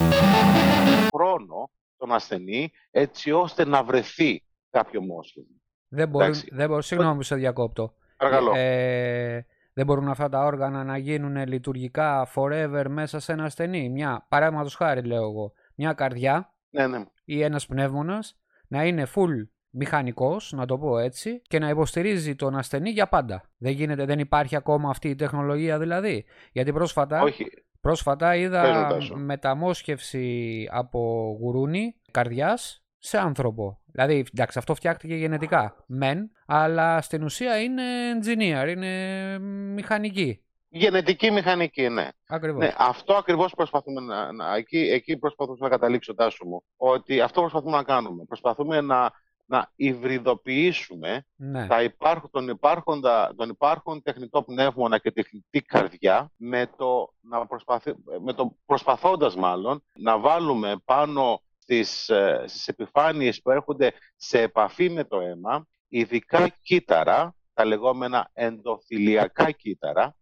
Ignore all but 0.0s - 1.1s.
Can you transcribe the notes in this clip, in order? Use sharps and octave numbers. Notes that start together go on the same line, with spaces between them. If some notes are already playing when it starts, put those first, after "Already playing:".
Already playing: E2
C#5
G3
A4
C#4 E4
D4
A3 C#4